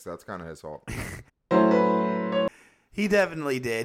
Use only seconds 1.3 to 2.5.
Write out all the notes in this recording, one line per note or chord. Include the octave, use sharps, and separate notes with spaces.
A2 F#3 A3 C#4 C5
B4
C#5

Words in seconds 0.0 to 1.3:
So that's kind of his fault.